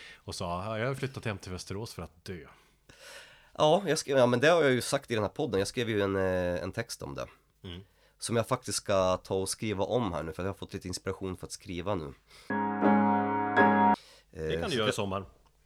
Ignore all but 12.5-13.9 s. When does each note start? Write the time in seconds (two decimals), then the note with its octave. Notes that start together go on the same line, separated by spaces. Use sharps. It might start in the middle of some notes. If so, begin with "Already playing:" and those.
Already playing: G#2 G#3 C#4 G#6
12.82 G#2 G#3 C#4
13.57 G#2 G#3 C#4 G#6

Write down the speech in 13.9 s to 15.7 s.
Det Eh, kan du göra i sommar.